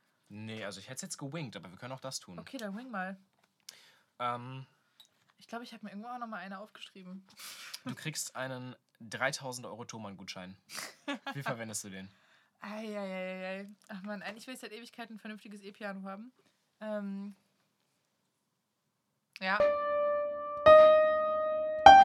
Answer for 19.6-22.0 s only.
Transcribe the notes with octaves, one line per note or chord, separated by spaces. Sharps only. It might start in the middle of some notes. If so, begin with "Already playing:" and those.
Already playing: D5
D#5
G5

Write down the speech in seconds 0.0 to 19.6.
Nee, also ich hätte es jetzt gewinkt, aber wir können auch das tun. Okay, dann wing mal. Ähm, Ich glaube, ich habe mir irgendwo auch noch mal eine aufgeschrieben. du kriegst einen 3000 Euro Thomann-Gutschein. Wie verwendest du den? Eieieiei. Ach man, eigentlich will ich seit Ewigkeiten ein vernünftiges E-Piano haben. Ähm ja,